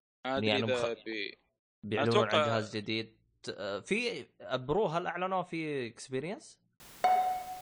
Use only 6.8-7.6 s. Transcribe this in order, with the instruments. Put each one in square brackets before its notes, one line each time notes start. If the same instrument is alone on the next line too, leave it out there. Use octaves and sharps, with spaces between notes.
[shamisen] F#5